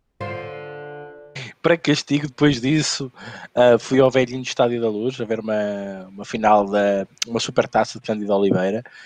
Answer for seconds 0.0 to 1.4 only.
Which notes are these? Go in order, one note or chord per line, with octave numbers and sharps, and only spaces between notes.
D3 F4 C5